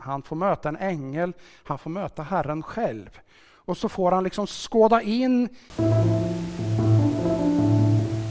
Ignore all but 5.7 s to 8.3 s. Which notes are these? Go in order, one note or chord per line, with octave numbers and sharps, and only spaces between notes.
A2 E4
E4
F3
E4
F3
F3
A2
A2
A2 D4
E4
F3
E4
F3 D4
A2
A2
A2